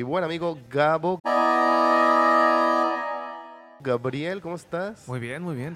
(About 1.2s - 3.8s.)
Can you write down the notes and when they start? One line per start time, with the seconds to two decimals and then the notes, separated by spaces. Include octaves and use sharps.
1.25 B3 E4 D5 D#5 G#5 A#5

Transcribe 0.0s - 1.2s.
buen amigo Gabo